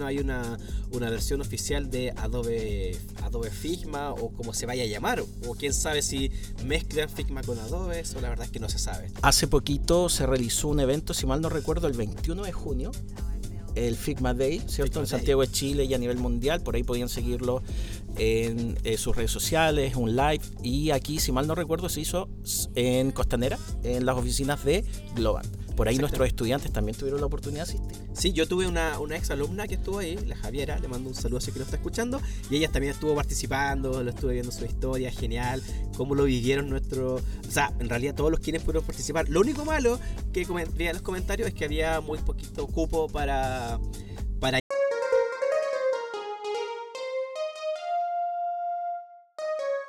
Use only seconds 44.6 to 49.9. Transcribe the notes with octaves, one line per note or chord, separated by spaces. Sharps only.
C#5
A#4
C5
A#4
C5
C#5
D#5
C#5
C5
A#4
G#4
G#4
A#4
C5
D#5
D#5
F5
D#5
C#5